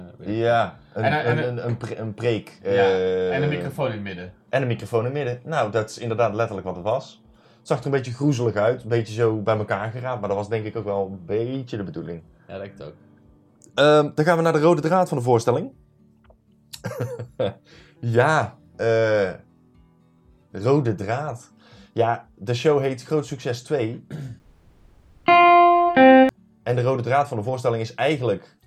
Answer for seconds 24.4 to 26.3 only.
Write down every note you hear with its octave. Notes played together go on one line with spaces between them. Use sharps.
F4
C4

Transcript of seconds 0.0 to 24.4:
eh. Ja, een, En- en- een, een, een, pre- een preek. Ja, eh, en een microfoon in het midden. En een microfoon in het midden. Nou, dat is inderdaad letterlijk wat het was. Het zag er een beetje groezelig uit, een beetje zo bij elkaar geraapt, maar dat was denk ik ook wel een beetje de bedoeling. Ja, dat ook. Ehm, dan gaan we naar de rode draad van de voorstelling. ja, eh, rode draad. Ja, de show heet Groot Succes 2.